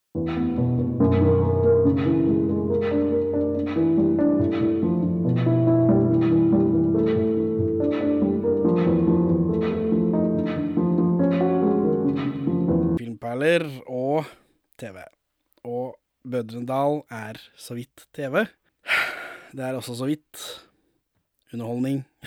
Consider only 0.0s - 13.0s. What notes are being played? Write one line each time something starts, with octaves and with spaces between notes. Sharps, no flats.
E2
B3
B2
B2
F#2
D#3
A#3
A#3
C#3
E3
G#3
G#3
A#3
D4
A#3
D4
D4
E3
G3
D4
A2
A2
F3
F3
B2
E4
E4
G3
E3
E3
G3
E3
A3
A2
E3
A2
D4
D4
G3
A#3
F3
E2
F3
E2
A3
A3
F3
D#4
D3
D3
F3
F3
C#4
F#4
G#3
D#3
C#3
C#3
F3
E2